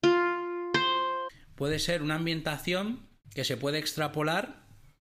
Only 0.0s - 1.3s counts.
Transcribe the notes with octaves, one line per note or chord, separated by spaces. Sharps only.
F4
C5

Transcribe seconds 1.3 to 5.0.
puede ser una ambientación que se puede extrapolar